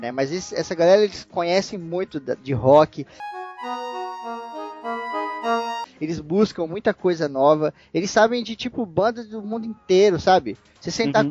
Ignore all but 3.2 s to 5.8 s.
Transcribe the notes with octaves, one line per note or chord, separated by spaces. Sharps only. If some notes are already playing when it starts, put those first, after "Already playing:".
Already playing: G#5
F#4
B5
B3 A#5
F#4
A#3
D#4 G#4
A#3 B5
D#4 G#4
A#3 A#5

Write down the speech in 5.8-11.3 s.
eles buscam muita coisa nova, eles sabem de, tipo, bandas do mundo inteiro, sabe? Você sentar Uhum.